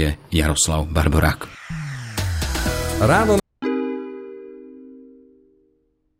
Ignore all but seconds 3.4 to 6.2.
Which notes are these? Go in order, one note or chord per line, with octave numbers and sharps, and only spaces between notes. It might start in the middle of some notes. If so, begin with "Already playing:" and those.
C4 D#4 G4 A#4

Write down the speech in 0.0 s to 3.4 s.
je Jaroslav Barborák. Ráno